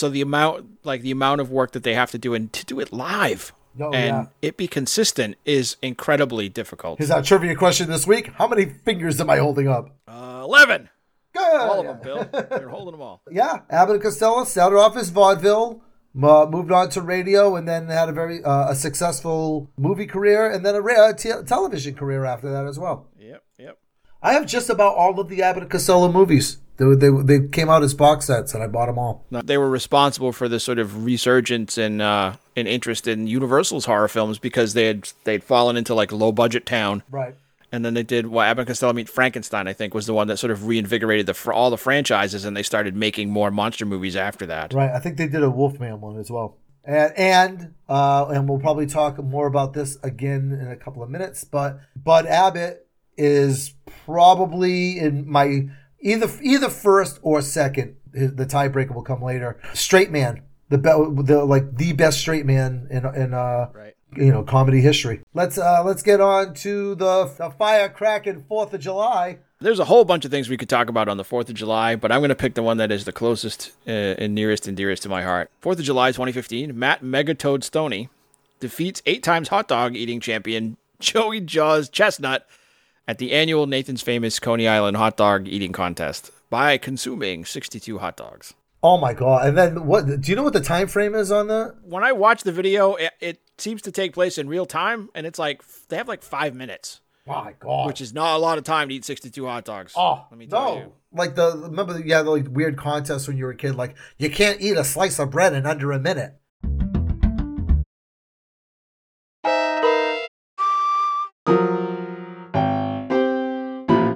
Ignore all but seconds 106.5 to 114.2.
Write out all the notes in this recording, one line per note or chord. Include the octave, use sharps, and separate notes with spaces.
C#2
G3
E2
E4
A3
D4
E2
D2
D#4 C5 E5 G#5
A#4 B4 E5 F5 B5
D6
F3 F#3 A#4 D#6
G#1 G5
C4 G4 C5 G5
A1 A#2 F3 B5